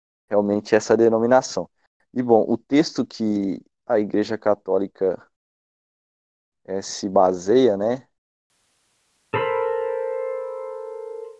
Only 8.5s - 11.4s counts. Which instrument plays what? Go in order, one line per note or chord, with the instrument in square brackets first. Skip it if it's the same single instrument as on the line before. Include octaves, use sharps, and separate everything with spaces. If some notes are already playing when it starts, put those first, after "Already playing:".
[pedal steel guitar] A4 A#4 C5 B5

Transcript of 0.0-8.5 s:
realmente essa denominação. E bom, o texto que a Igreja Católica é, se baseia, né,